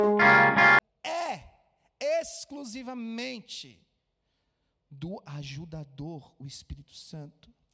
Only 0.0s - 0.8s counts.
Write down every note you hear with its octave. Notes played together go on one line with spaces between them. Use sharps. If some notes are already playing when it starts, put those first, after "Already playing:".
Already playing: G#3
C#3 G3 A#3 C#4 F4
C#3 G3 A#3 C#4 F4